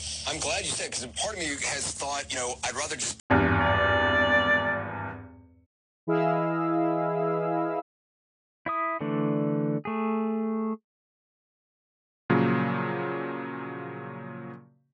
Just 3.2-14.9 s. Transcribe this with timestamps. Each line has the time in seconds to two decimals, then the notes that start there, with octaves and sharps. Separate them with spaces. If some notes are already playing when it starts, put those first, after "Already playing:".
3.30 G#1 E2 G2
3.60 D5
6.07 E3 E4 G#4 D#5 F5 E6
8.66 E4 E5 D#6
9.01 D3 E3 A3 D4
9.85 A3 G#4
12.30 A#2 C#3 F3 F#3 A#3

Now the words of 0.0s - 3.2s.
I'm glad you said because part of me has thought, you know, I'd rather just